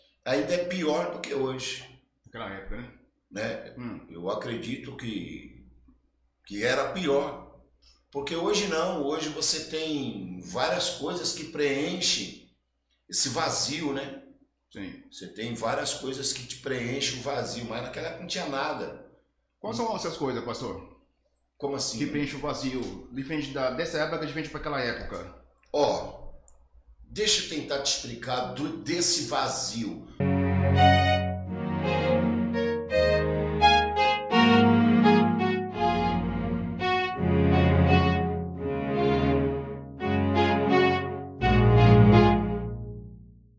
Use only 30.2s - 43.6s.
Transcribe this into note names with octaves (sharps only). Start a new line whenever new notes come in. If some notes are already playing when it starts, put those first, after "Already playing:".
Already playing: F#2 C#3 F#3
D#5 F#5
F2 D#3 F#3 A#3
G#4 C5
A#4 C#5
D#2 D#3 G#3 C5 D#5
F5 G#5
G#4 C5
G#2 F3 A#3 F#4 A#4
F4 G#4
F#4
G#1 F#2 F3 A#3 F4 G#4
F#4
F2 C#3 F3 G#3
F#4
F#4
D#2 C#3 G#3
F4
F#2 C#3 G#3 F#4
F4 G#4
F#4
A#1 G#2 F3 G#3 F#4
F4 G#4
F4 G#4